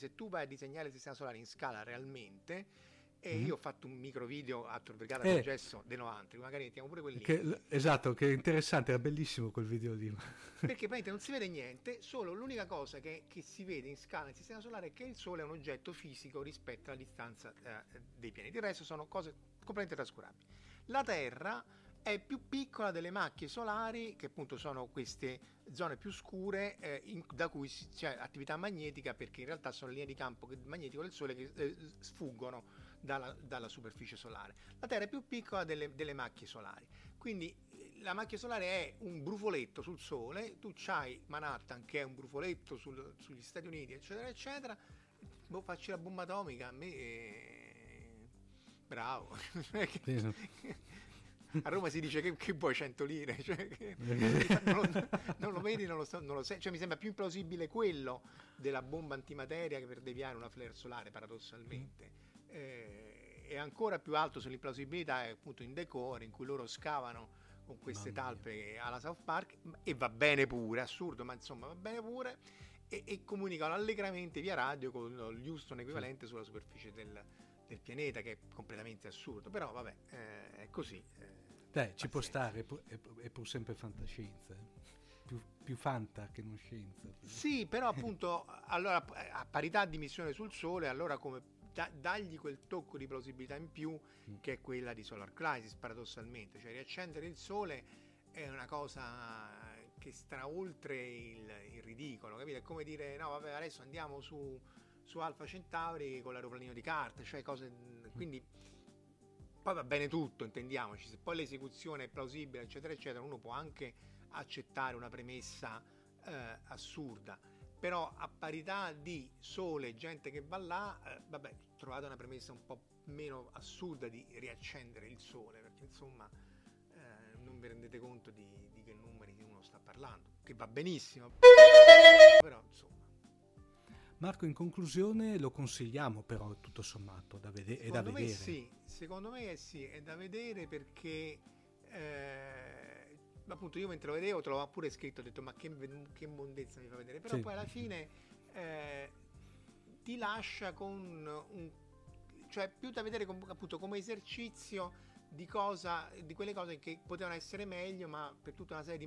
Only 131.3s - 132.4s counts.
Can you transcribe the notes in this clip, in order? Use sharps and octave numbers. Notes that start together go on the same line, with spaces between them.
B4
D#5
D#5
E5
E5
D#5